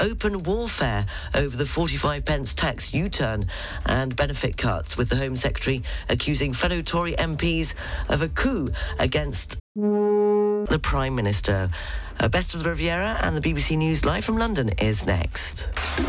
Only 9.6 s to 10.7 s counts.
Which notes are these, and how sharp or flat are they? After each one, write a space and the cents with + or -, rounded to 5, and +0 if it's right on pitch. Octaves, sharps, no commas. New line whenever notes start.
G#3 +0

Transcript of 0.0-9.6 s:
open warfare over the 45 pence tax U-turn and benefit cuts, with the Home Secretary accusing fellow Tory MPs of a coup against